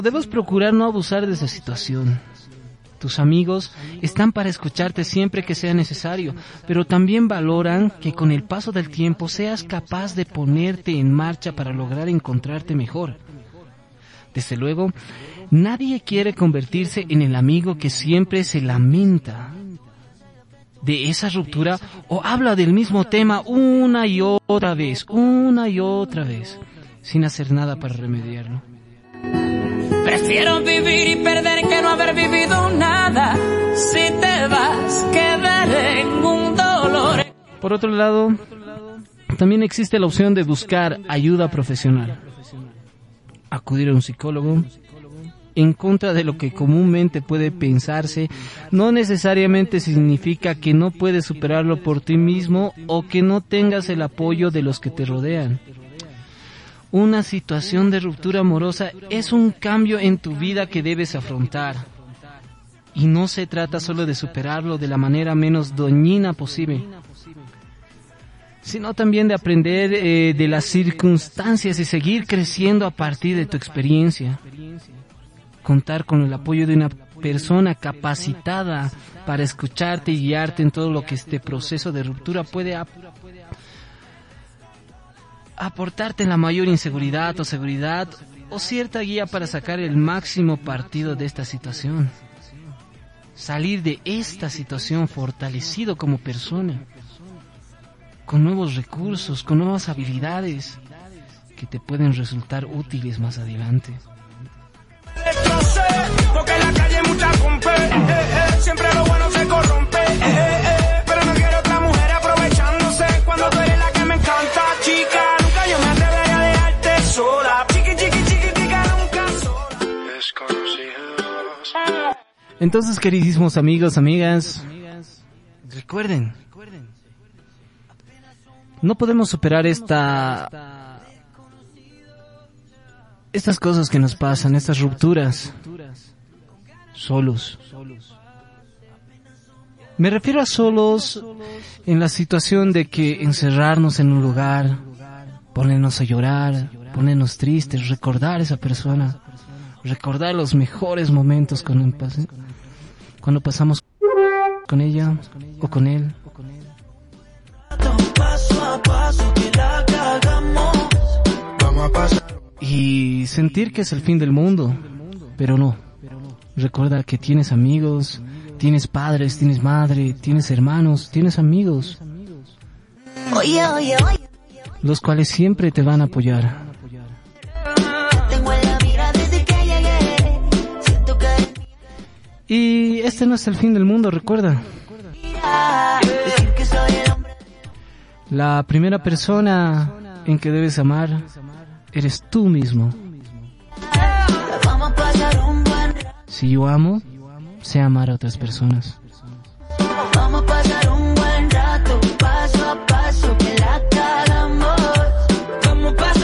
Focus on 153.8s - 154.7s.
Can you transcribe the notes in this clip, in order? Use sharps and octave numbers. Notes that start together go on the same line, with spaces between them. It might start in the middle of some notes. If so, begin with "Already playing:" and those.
G#4
C5
G4